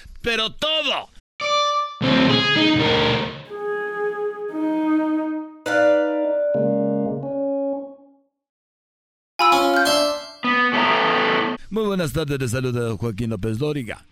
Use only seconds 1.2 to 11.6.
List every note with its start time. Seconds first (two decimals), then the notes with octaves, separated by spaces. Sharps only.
1.41 D5
2.02 D2 C4
2.30 G#4
2.56 D#4
2.76 D2 A#4
3.50 G#4
4.52 D#4
5.66 D#4 B4 D5 F5
6.54 C#3 G#3 A#3
7.23 C#4
9.39 F4 G#5 B5 E6
9.52 C#4
9.74 F6 G6
9.85 D4 E5 C6
10.44 B3
10.73 A2 A3 B3 E5 A#5